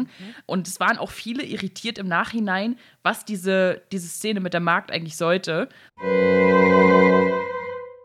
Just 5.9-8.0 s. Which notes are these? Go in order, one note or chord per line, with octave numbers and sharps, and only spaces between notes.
F#2 B4 C5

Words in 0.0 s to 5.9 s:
Mhm. Und es waren auch viele irritiert im Nachhinein, was diese, diese Szene mit der Magd eigentlich sollte.